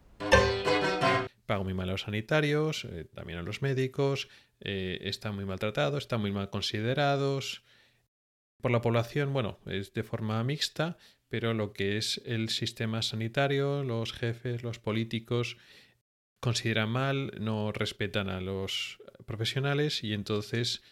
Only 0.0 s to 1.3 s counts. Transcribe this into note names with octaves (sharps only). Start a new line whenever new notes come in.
G2
G3 B3 C5 A5
G2 G#4 B4
F#3 D#4
F#2 B2 A#3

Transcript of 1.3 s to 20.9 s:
paga muy mal a los sanitarios, eh, también a los médicos, eh, están muy maltratados, están muy mal considerados. Por la población, bueno, es de forma mixta, pero lo que es el sistema sanitario, los jefes, los políticos, consideran mal, no respetan a los profesionales y entonces